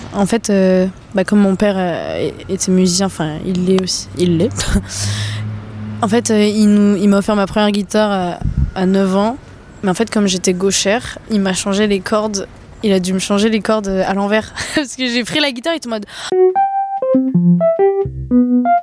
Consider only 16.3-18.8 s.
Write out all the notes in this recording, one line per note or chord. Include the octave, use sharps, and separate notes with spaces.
F#4
G5
C5
C4
F3
E5
G4
C2
B3
F5